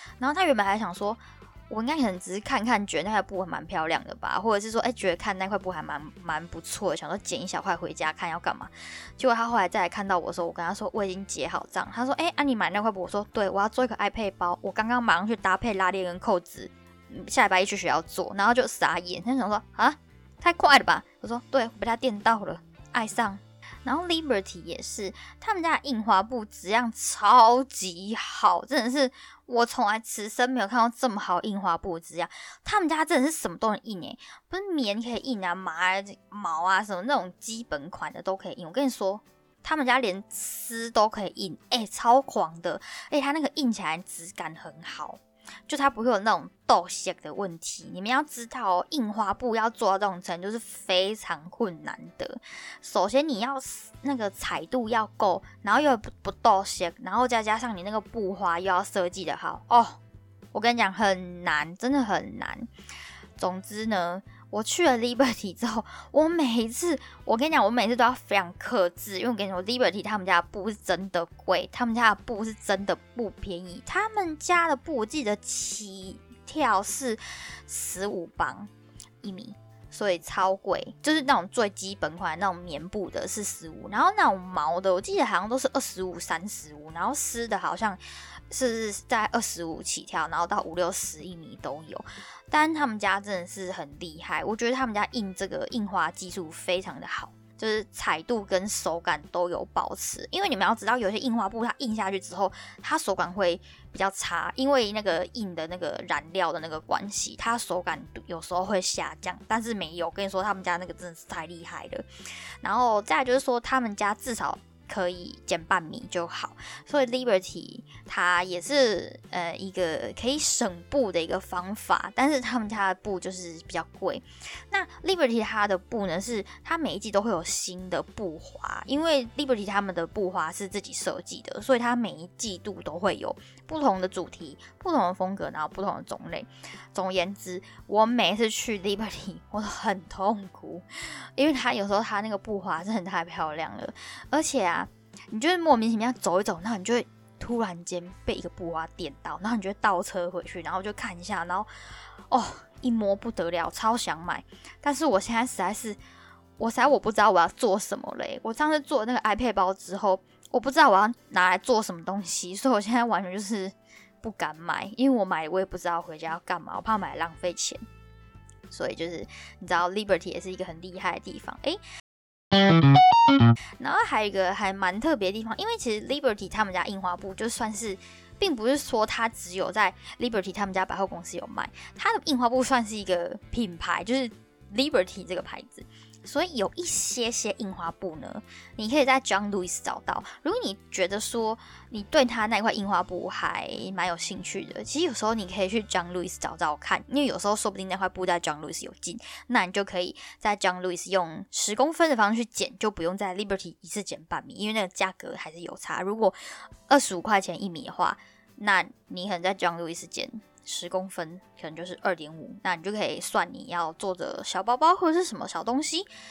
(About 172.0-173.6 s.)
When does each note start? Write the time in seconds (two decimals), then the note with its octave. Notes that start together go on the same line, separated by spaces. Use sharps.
172.52 G3
172.69 E3
172.83 C#3
172.96 F#5
173.12 A#5
173.28 C#4
173.40 A#2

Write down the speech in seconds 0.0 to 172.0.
然后他原本还想说。我应该可能只是看看，觉得那块布还蛮漂亮的吧，或者是说，哎，觉得看那块布还蛮蛮不错的，想说剪一小块回家看要干嘛。结果他后来再来看到我的时候，我跟他说我已经结好账。他说，哎，啊你买那块布？我说，对，我要做一个 iPad 包，我刚刚马上去搭配拉链跟扣子，下礼拜一去学校做，然后就傻眼，他就想说啊，太快了吧？我说，对，我被他电到了，爱上。然后 Liberty 也是，他们家的印花布质量超级好，真的是 我从来此生没有看到这么好印花布质量。他们家真的是什么都能印诶，不是棉可以印啊，麻毛啊什么那种基本款的都可以印。我跟你说，他们家连丝都可以印，哎，超狂的，哎，它那个印起来质感很好。就它不会有那种倒线的问题。你们要知道，印花布要做到这种程度是非常困难的。首先你要那个彩度要够，然后又不不倒线，然后再加上你那个布花又要设计的好哦，我跟你讲很难，真的很难。总之呢，我去了 Liberty 之后，我每一次，我跟你讲，我每次都要非常克制，因为我跟你说，Liberty 他们家的布是真的贵，他们家的布是真的不便宜。他们家的布我记得起跳是十五磅一米。所以超贵，就是那种最基本款那种棉布的是十五，然后那种毛的，我记得好像都是二十五、三十五，然后丝的好像是在二十五起跳，然后到五六十一米都有。但他们家真的是很厉害，我觉得他们家印这个印花技术非常的好。就是彩度跟手感都有保持，因为你们要知道，有些印花布它印下去之后，它手感会比较差，因为那个印的那个染料的那个关系，它手感有时候会下降。但是没有，跟你说他们家那个真的是太厉害了。然后再就是说，他们家至少。可以减半米就好，所以 Liberty 它也是呃一个可以省布的一个方法，但是他们家的布就是比较贵。那 Liberty 它的布呢，是它每一季都会有新的布花，因为 Liberty 他们的布花是自己设计的，所以它每一季度都会有 不同的主题、不同的风格，然后不同的种类。总而言之，我每一次去 Liberty 我都很痛苦，因为它有时候它那个布花真的太漂亮了，而且啊。你就是莫名其妙走一走，然后你就会突然间被一个布花电到，然后你就倒车回去，然后就看一下，然后哦，一摸不得了，超想买。但是我现在实在是，我实在我不知道我要做什么嘞。我上次做那个 iPad 包之后，我不知道我要拿来做什么东西，所以我现在完全就是不敢买，因为我买我也不知道回家要干嘛，我怕买浪费钱。所以就是 你知道，Liberty 也是一个很厉害的地方，诶，